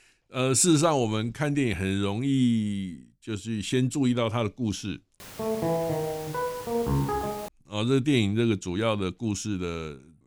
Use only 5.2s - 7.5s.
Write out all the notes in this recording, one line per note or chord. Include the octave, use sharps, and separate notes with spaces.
A3
E3
D#3
B4
A#3
C#2
G#4
G#3